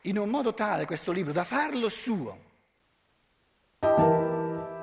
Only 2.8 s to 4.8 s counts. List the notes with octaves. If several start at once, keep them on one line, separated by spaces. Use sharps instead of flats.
E4 G4 D#5 A5
E3 E4 A#4 A5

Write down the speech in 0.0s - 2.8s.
in un modo tale questo libro da farlo suo,